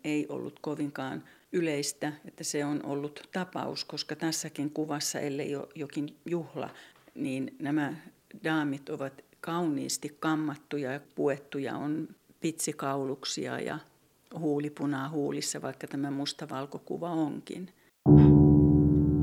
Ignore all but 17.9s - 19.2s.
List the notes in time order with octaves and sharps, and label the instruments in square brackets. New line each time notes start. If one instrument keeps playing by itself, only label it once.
[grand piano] E1 D2 D3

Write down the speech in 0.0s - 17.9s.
ei ollut kovinkaan yleistä, että se on ollut tapaus, koska tässäkin kuvassa, ellei ole jokin juhla, niin nämä daamit ovat kauniisti kammattuja ja puettuja, on pitsikauluksia ja huulipunaa huulissa, vaikka tämä mustavalkokuva onkin.